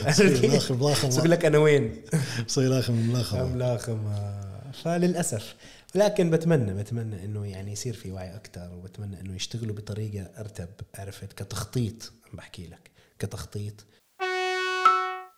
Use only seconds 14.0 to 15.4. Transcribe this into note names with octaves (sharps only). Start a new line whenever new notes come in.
F#4
E6